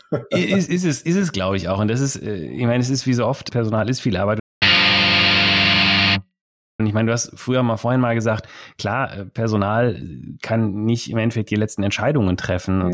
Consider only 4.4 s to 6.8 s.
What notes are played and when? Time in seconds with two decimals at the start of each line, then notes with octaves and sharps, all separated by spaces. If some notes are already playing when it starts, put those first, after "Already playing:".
4.63 G2 F3